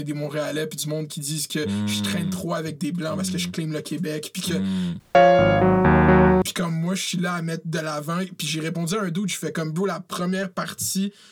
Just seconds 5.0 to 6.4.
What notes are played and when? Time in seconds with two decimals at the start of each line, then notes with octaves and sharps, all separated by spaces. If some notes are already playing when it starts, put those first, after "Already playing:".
5.15 F3 C#5 F5
5.38 G#1
5.61 F#3
5.84 D#2
6.08 F#3